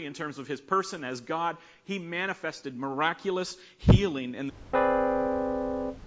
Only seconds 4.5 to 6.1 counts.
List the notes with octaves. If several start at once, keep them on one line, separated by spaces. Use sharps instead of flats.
C4 G#4 B4 D5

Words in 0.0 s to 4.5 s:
in terms of his person as God. He manifested miraculous healing and